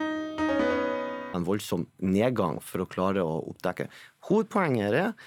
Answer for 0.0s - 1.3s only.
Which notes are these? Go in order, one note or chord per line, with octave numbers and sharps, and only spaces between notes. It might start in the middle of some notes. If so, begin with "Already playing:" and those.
Already playing: D#4
D#4
C#4
B3
C#4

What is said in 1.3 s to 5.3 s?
en voldsom nedgang for å klare å oppdekke. Hovedpoenget er,